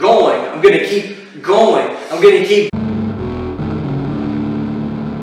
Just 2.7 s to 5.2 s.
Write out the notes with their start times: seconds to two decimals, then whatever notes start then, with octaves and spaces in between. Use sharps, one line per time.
2.73 G1 C#2 G2 A3
3.16 E1 B2
3.58 F1 A#2 D#3 A3
3.84 A#1 C#3 F#3 C#4
4.07 D1 D#2 A2 D4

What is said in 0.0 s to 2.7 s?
going. I'm going to keep going. I'm going to keep